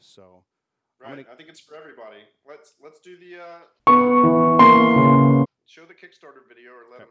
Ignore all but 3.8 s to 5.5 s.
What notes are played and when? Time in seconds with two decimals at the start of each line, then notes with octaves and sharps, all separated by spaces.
3.87 B3 C#6
4.23 E3
4.59 A#3 C6
4.96 C#3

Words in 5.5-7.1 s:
show the Kickstarter video or let okay.